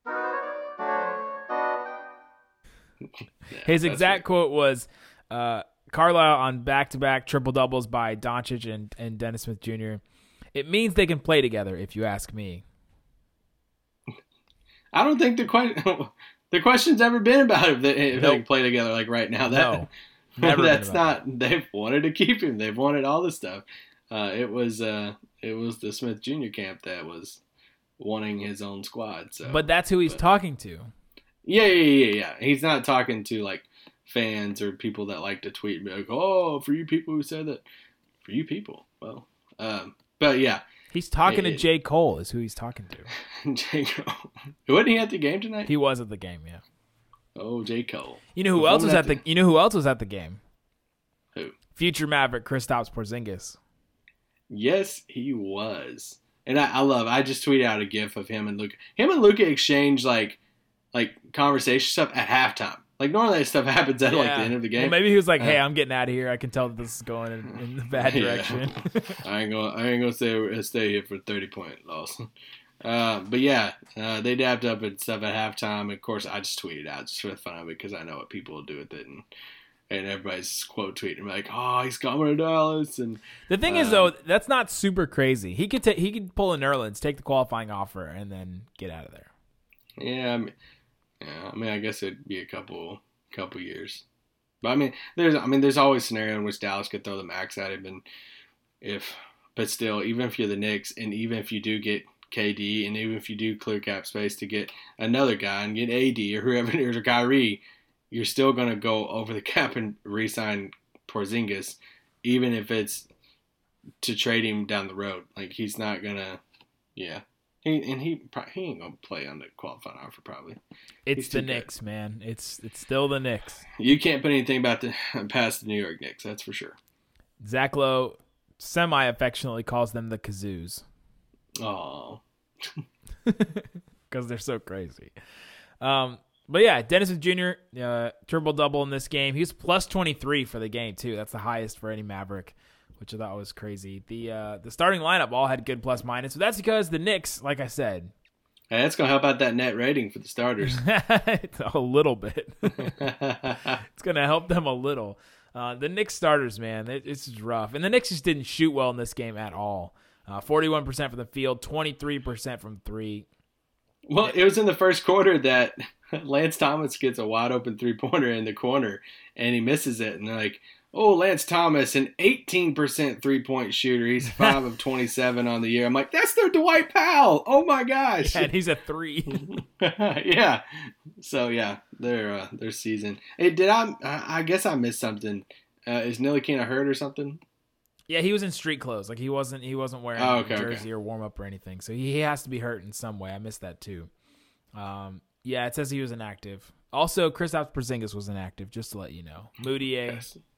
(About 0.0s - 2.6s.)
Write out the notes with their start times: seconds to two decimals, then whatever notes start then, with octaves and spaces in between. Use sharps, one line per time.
0.06 B3 D#4 F#4 A#4
0.16 B4
0.24 C5
0.33 C#5
0.42 D5
0.78 F#3 A3 D4 F#4 D5
0.87 C#5
0.96 C5
1.05 C#5
1.49 B3 D4 F#4 D#5
1.85 G5